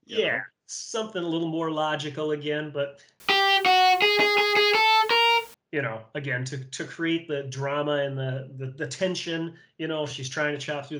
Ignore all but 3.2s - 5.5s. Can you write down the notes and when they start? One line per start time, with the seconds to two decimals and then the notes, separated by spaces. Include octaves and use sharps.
3.30 G4
3.66 F#4
4.02 G#4
4.20 G#4
4.38 G#4
4.57 G#4
4.75 A4
5.11 A#4